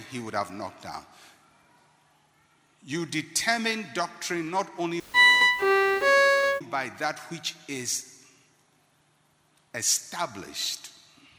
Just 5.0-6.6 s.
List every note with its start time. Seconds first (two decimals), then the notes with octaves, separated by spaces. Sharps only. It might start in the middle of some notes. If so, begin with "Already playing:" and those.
5.16 B5
5.61 G4
6.03 C#5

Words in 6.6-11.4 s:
by that which is established,